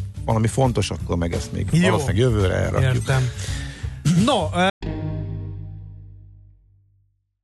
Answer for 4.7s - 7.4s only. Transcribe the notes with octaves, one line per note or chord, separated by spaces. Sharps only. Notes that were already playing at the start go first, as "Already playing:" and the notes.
G1 D#3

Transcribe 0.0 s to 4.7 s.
valami fontos, akkor meg ezt még Jó. valószínűleg jövőre elrakjuk. Értem. No,